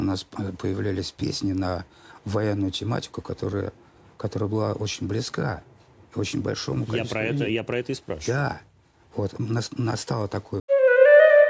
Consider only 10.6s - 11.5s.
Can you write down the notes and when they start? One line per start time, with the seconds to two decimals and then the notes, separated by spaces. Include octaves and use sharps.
10.69 C#5
10.79 C5
10.88 B4
10.96 C5
11.05 D5
11.19 D#5
11.30 D5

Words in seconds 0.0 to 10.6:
нас появлялись песни на военную тематику, которая, которая была очень близка очень большому количеству я про людей. это Я про это и спрашиваю. Да. Вот настало такое